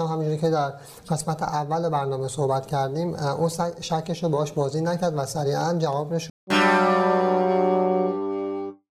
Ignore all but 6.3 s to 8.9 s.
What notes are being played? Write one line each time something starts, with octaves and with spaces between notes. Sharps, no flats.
G2 F#3 G3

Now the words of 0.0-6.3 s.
هم همینجوری که در قسمت اول برنامه صحبت کردیم اون شکش رو باش بازی نکرد و سریعا جوابش